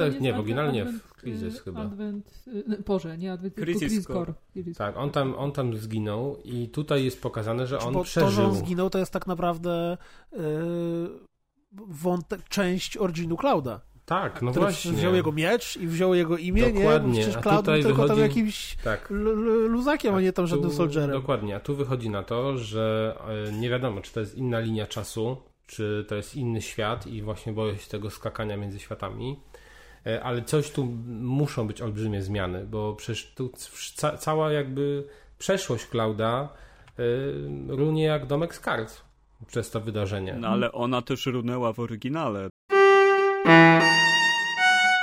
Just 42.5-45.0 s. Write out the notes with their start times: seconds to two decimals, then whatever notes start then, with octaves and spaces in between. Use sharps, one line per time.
42.72 G4
43.46 E3
43.83 A#5
44.59 F#5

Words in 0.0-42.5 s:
Nie, w nie, Advent, w Crisis y, chyba. Advent, y, Boże, nie Advent, Crisis Crisis Core. Tak, on tam, on tam zginął i tutaj jest pokazane, że Znaczy, on bo to, że przeżył. on zginął, to jest tak naprawdę yy, wątek, część originu Clouda. Tak, no właśnie. wziął jego miecz i wziął jego imię, nie? Dokładnie, przecież a Cloud tylko tam wychodzi- jakimś Tak. luzakiem, a nie tam żadnym Tu- soldierem. Dokładnie, a tu wychodzi na to, że e, nie wiadomo, czy to jest inna linia czasu, czy to jest inny świat i właśnie boję się tego skakania między światami. E, Ale coś tu muszą być olbrzymie zmiany, bo przecież tu ca- cała jakby przeszłość Klauda e, runie jak domek z kart przez to wydarzenie. No ale ona też runęła w oryginale.